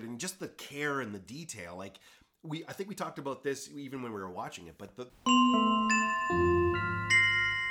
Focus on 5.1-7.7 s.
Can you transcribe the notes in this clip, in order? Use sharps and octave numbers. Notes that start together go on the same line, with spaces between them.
B3 C6 F7
A3 E5
A6 E7
G1 F2 F4
G#1 F6 B6
A#6 C7 F#7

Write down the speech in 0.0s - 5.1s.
and just the care and the detail. Like we, I think we talked about this even when we were watching it, but th